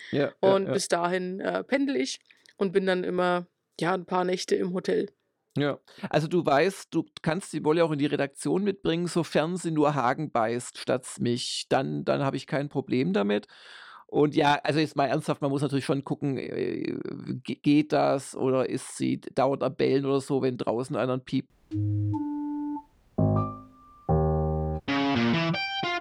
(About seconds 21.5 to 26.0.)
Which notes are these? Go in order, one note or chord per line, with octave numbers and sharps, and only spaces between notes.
G#2
D4
G#1
D6
D#2
C#3
A#2
E3
G5
F4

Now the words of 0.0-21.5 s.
Ja, ja, und ja. bis dahin äh, pendel ich und bin dann immer ja, ein paar Nächte im Hotel. Ja, also du weißt, du kannst die Wolle auch in die Redaktion mitbringen, sofern sie nur Hagen beißt statt mich. Dann, dann habe ich kein Problem damit. Und ja, also jetzt mal ernsthaft, man muss natürlich schon gucken, äh, geht das oder ist sie dauernd am Bellen oder so, wenn draußen einer einen Piep